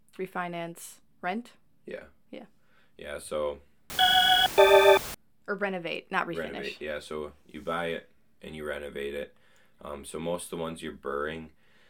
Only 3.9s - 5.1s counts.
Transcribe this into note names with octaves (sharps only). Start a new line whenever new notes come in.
F#5 G#6
G4 D5 D#5 A5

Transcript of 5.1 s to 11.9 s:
Or renovate, not refinish. Renovate. Yeah. So you buy it and you renovate it. Um, so most of the ones you're burring,